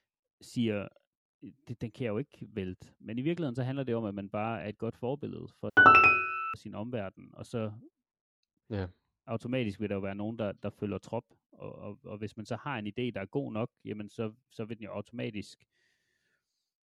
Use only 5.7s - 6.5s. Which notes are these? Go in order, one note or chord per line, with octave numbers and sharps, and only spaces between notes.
F#6
E6
E7
D#7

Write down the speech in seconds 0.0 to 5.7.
siger, det, den kan jeg jo ikke vælte. Men i virkeligheden så handler det om, at man bare er et godt forbillede for